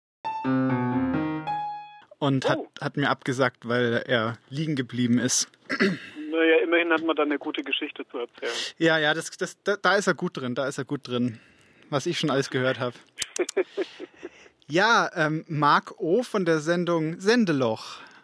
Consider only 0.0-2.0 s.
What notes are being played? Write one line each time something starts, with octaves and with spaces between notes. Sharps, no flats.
A5
C3
B2
F2
D#3
G#5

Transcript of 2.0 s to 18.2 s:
und oh. hat, hat mir abgesagt, weil er liegen geblieben ist. Naja, immerhin hat man dann eine gute Geschichte zu erzählen. Ja, ja, das, das, da, da ist er gut drin, da ist er gut drin. Was ich schon alles gehört habe. ja, ähm, Marc O. von der Sendung Sendeloch